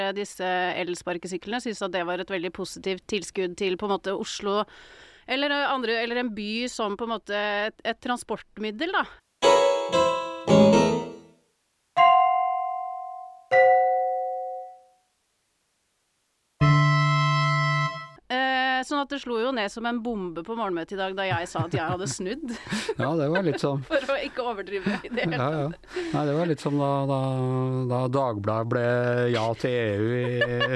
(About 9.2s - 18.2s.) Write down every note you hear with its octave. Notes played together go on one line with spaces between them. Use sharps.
E4 F#4 G#4 A#4 B4 C#5
E4 C5
A1 G#3 C#4
E2 A3 A#4
F5 F#5 C6 C7 F7
C5 F#5 B6
D3 E5 C6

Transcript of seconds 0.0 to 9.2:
disse elsparkesyklene. Syns at det var et veldig positivt tilskudd til på en måte Oslo eller, andre, eller, en by som på en måte et, et transportmiddel, da.